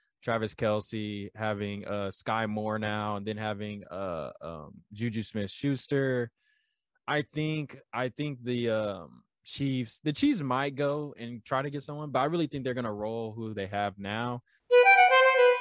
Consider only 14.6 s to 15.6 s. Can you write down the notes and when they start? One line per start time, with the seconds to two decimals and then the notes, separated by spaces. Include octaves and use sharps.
14.71 B4
14.84 G5
14.97 F#5
15.10 C5
15.24 C5
15.37 B4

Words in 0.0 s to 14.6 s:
Travis Kelce, having uh Sky Moore now, and then having uh um, Juju Smith Schuster I think I think the um, Chiefs the Chiefs might go and try to get someone, but I really think they're gonna roll who they have now.